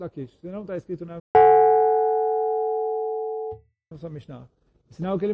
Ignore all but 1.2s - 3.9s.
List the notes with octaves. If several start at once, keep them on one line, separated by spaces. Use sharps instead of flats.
A4 F#5 G#5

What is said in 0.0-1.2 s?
Lakish. Se não está escrito na